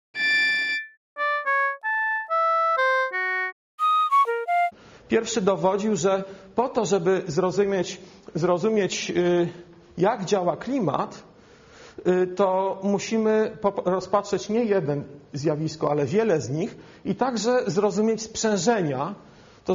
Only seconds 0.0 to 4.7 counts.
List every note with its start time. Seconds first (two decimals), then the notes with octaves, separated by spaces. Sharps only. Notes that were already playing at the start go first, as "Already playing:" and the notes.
0.17 A6 D7
1.18 D5
1.46 C#5
1.84 A5
2.30 E5
2.77 C5
3.12 F#4
3.80 D#6
4.11 C#6
4.26 A#4
4.47 F5